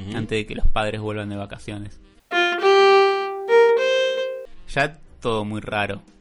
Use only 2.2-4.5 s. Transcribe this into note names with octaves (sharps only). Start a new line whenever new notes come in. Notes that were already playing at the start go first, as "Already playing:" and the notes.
F4
G4
A#4
C5